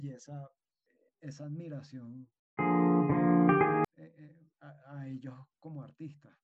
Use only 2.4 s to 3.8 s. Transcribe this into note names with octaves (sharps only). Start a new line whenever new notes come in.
D3 F3 A#3 G#4
D3 F3 A#3
G4
D#3 A#3 G#4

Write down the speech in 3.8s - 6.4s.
eh, eh, a, ellos como artistas,